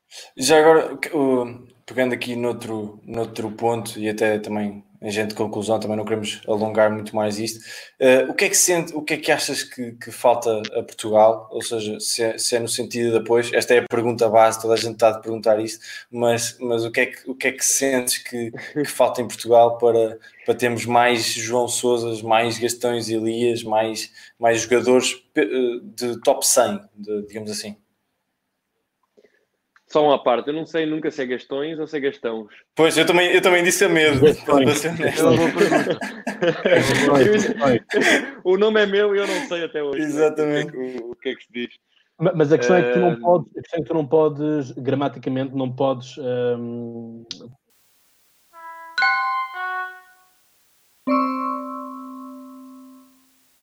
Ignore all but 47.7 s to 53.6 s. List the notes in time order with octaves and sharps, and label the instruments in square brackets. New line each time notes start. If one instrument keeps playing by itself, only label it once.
[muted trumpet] E4
[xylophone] G5 F#6 [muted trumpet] C6
[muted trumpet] F#4
[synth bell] C4 D5 C6 C#6 E6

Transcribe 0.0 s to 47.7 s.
Já agora, pegando aqui noutro, noutro ponto e até também em gente de conclusão, também não queremos alongar muito mais isto. Uh, o que é que sente, o que é que achas que, que falta a Portugal? Ou seja, se é, se é, no sentido de apoio, esta é a pergunta base, toda a gente está a perguntar isto, mas, mas o, que é que, o que é que sentes que, que falta em Portugal para, para termos mais João Souzas, mais Gastões Elias, mais, mais jogadores eh, de top 100, de, digamos assim? Só uma parte, eu não sei nunca se é Gastões ou se é Gastões. Pois, eu também, eu também disse a mesma. o nome é meu e eu não sei até hoje. Exatamente. O, o, que é que se diz. Mas a questão é que tu não eh, podes, a questão é que tu não podes, gramaticamente, não podes um,